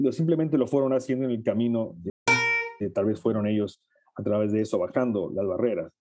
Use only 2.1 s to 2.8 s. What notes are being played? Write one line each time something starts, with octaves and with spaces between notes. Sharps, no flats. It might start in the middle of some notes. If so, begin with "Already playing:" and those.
A#4